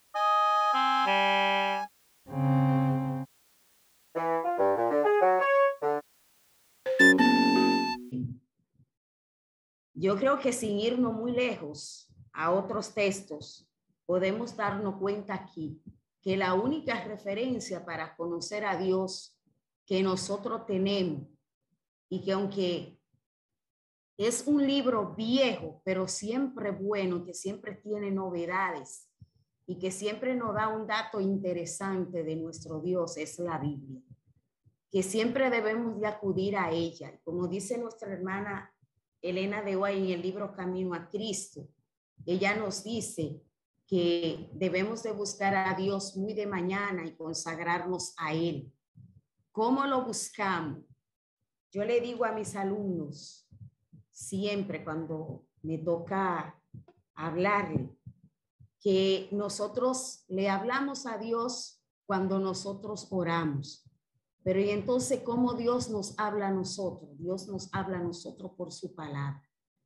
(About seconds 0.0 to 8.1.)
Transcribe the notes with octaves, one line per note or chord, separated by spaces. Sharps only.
D#5 G#5
C4
G3
C#3 C4
E3
F4
G2
A#2
D3
G#4
F#3
C#5
D3
C5
F#2 A6
F#1 B3 A5
F#4